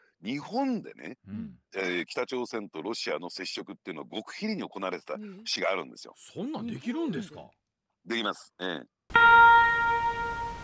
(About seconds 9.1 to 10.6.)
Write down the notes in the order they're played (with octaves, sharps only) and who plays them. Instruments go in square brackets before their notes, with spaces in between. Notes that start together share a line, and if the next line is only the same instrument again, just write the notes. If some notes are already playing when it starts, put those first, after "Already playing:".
[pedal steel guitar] A#4